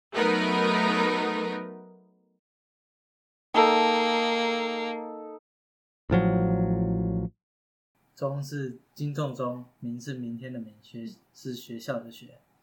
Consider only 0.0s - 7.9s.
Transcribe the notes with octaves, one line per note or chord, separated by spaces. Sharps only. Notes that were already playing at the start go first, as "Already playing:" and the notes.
F#3 A3 B3 D#4 A#4 B4
A#3 D#4 A4 G5 A5
A1 A2 F3 F#3